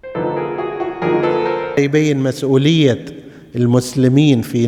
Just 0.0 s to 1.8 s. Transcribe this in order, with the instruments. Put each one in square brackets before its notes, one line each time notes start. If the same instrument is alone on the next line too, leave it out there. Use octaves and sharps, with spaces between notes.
[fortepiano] C5
F2 D3 F3 A#3 D#4 A4 B4
G#4 A#4
F#4 G#4
F#4
F2 D3 F3 A#3 D#4 G#4 A#4
A4 B4
A#4 C5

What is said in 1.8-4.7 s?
يبين مسؤولية المسلمين في